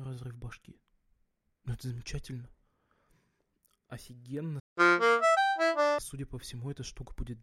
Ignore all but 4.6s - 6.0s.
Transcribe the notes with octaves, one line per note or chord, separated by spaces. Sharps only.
F3
A#3
E5
G5
E4
D4